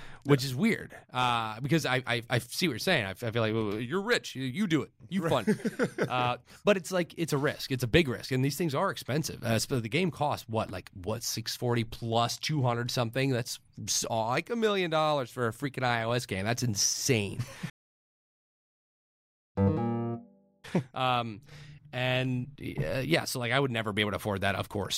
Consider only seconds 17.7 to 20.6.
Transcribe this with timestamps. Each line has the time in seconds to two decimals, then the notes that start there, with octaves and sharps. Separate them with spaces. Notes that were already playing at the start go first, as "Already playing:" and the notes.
19.57 G2
19.67 D#3
19.77 A#2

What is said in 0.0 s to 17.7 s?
Which is weird uh, because I, I I see what you're saying. I feel like well, you're rich, you, you do it, you fund. uh, but it's like it's a risk. It's a big risk, and these things are expensive. Uh, the game costs what like what six forty plus two hundred something. That's like a million dollars for a freaking iOS game. That's insane.